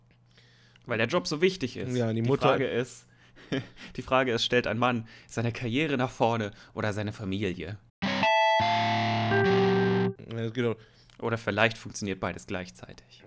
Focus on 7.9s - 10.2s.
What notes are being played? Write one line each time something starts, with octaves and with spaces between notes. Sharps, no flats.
G3 C4 C#5
E5 A5
A2 F5
G4
A#2 F#3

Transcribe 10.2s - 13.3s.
Ja, genau. Oder vielleicht funktioniert beides gleichzeitig.